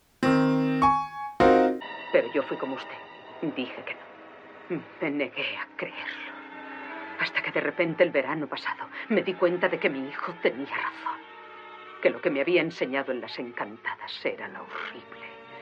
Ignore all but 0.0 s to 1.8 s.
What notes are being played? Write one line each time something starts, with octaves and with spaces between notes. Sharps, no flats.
D#3 C4
G#5 C#6
C4 D#4 F4 F#4 A#4 C5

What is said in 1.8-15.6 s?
Pero yo fui como usted. Dije que no. Me negué a creerlo. Hasta que de repente el verano pasado me di cuenta de que mi hijo tenía razón. Que lo que me había enseñado en las encantadas era la horrible,